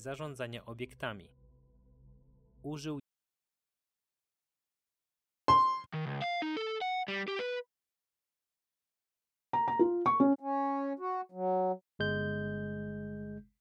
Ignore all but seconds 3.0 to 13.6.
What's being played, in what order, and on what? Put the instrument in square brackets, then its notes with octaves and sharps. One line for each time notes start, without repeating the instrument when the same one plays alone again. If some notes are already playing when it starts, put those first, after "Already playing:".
[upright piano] C6
[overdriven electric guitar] D#3
C#2
F5
D#4
A4
F#5
G3
G4
B4
[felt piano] A#5
A#5
F4
C#6
C#4
[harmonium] C#4
F#4
F#3
[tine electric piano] G1 G#3 G6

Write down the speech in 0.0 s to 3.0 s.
zarządzania obiektami. Użył